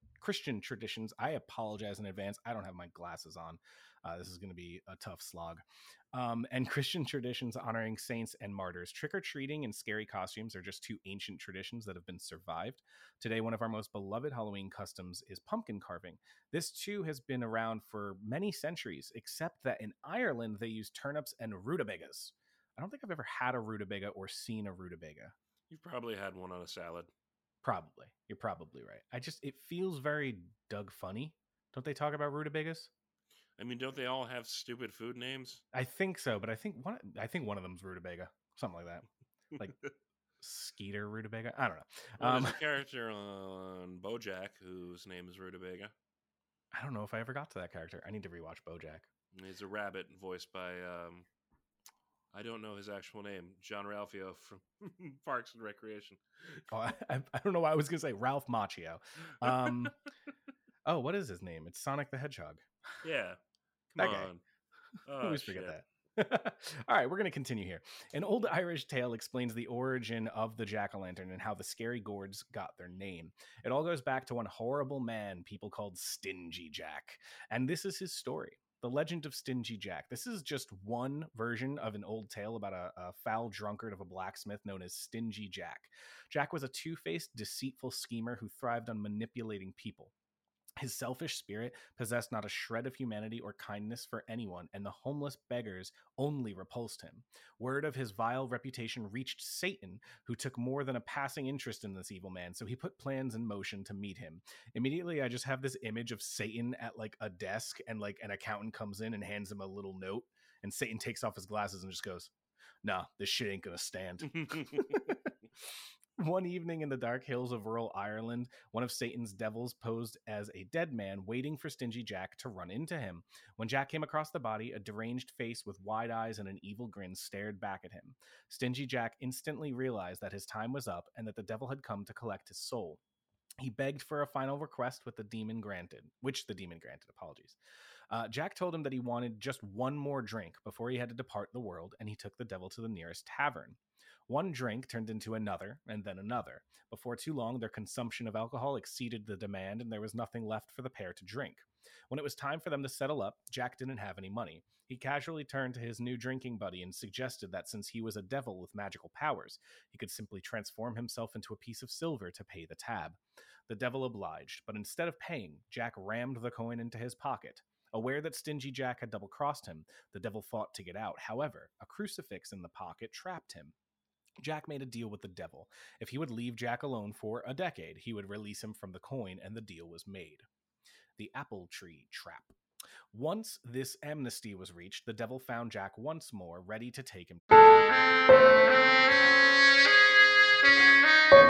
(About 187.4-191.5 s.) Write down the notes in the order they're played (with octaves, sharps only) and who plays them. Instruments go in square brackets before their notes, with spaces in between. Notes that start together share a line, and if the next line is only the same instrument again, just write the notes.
[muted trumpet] G#3 [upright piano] A4
[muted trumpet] C4
[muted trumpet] A3 [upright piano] C5
[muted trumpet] C4
C#4
G#4
C#4
D#4
[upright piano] C#5